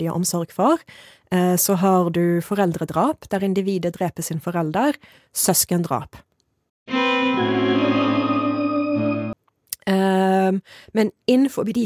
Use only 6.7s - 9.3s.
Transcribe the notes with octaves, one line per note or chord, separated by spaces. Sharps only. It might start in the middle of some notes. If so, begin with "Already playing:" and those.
C4 B4
A2 C4 C#4 F#4 G#6
D4 D#6
A2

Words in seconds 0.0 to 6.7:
de har omsorg for. Eh, så har du foreldredrap, der individet dreper sin forelder. Søskendrap.